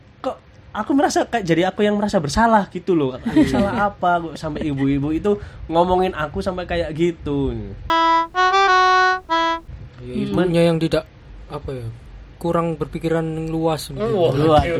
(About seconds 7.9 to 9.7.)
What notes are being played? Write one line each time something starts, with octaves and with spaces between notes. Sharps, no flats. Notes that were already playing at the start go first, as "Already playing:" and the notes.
Already playing: E4
F#4
G4
F#4
E4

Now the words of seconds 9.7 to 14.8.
ya, ibunya yang tidak apa ya kurang berpikiran luas Waduh,